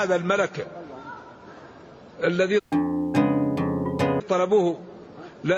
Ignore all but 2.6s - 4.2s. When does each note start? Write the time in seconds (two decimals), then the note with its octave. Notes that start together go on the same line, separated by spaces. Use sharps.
2.72 F2 D4
3.14 C#3 G#3 B3 D4
3.57 F2
3.86 F4
3.99 C#3 G#3 B3